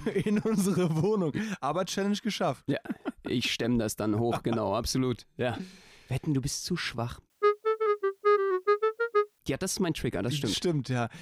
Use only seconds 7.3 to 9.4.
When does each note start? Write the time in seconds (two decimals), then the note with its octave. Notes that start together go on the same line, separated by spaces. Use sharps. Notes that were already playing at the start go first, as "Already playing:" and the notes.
7.43 G#4
7.66 A4
7.81 A4
7.87 G#4
8.03 G4
8.25 G#4
8.37 G4
8.50 F#4
8.68 G#4
8.83 A4
9.00 A#4
9.15 G#4